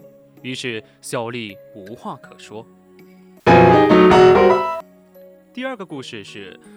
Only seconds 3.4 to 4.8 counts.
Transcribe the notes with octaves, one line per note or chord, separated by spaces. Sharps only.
F#2 B2 F3 B4 G#5
D#4 G4 G#4
F#3 A3 D#4
E1 F#4 A#5
G3 F#4 A#4 C5
E5 B5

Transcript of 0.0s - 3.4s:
于是小吏无话可说。